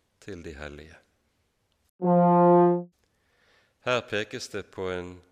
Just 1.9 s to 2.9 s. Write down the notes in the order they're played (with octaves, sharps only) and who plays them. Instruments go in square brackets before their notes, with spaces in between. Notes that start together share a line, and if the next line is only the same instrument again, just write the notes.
[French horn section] F3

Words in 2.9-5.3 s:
Her pekes det på en